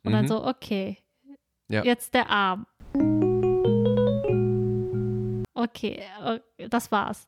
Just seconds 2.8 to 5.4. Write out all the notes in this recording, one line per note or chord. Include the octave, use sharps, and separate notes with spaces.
C#4
A#2 G#3 D#4
F#4
F#4
A#2 G#3 A#4
B4
B4
C#5
G#4
A#2 G#3 F#4
A#2 G#3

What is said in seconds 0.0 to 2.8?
Und dann Mhm. so, okay, Ja. jetzt der Arm.